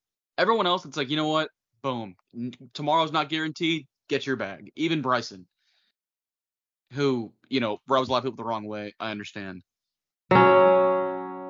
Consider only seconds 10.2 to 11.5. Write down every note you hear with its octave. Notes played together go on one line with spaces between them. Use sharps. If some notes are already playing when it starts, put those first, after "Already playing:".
F#3 C#4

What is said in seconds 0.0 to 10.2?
Everyone else, it's like, you know what? Boom. Tomorrow's not guaranteed. Get your bag. Even Bryson, who you know rubs a lot of people the wrong way. I understand.